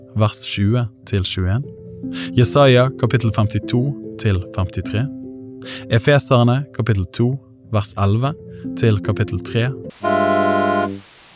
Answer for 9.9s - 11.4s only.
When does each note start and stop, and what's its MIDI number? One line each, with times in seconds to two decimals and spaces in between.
10.03 10.95 43
10.03 10.84 56
10.03 10.84 65
10.03 10.82 76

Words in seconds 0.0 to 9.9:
vers 20 til 21 Jesaja kapittel 52 til 53 Efeserne kapittel 2 vers 11 til kapittel 3